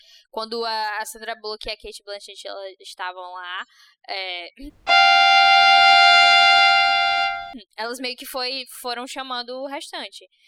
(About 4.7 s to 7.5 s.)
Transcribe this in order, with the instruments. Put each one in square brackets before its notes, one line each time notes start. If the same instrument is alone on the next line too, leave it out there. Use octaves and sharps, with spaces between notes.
[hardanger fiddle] F5 G5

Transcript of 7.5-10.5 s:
elas meio que foi, foram chamando o restante.